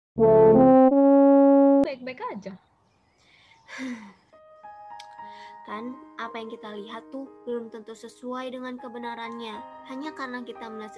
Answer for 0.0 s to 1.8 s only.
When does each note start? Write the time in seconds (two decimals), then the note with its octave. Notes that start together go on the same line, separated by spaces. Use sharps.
0.17 C#2 C#3 F3 A3
0.55 C4
0.92 C#4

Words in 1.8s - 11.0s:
baik-baik aja. Kan apa yang kita lihat tuh belum tentu sesuai dengan kebenarannya. Hanya karena kita melihat